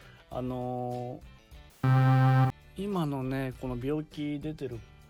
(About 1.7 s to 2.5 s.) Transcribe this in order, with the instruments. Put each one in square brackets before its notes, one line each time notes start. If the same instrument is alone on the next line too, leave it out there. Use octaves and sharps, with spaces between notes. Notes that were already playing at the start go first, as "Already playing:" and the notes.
[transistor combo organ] C3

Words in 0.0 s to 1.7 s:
あのー